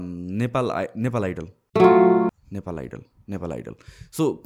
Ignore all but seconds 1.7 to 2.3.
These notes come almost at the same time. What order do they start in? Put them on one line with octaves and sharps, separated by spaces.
A3 F#3 F4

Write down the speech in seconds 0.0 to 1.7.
Nepal Nepal Idol